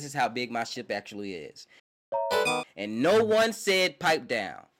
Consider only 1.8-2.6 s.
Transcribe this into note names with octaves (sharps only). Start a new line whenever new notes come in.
C#5 E5 A#5
G3 G#3 A4 B4
D#3 B3 D6 D#6 D#7